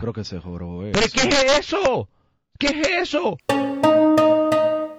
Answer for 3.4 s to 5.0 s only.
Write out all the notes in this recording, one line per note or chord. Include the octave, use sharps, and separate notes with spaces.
C#4
D#4
D#4
D#4